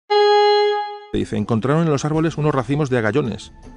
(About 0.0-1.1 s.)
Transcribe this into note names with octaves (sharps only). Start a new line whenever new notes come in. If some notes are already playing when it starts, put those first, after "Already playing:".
G#4